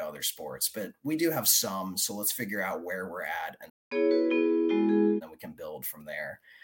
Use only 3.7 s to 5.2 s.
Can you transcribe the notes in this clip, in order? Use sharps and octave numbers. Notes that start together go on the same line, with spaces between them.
B3 E4 G#4 C#5
F#4 B4
B3 E4 G#4
G#3 B3 E4 F#4
G#4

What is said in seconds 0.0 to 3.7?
other sports but we do have some so let's figure out where we're at and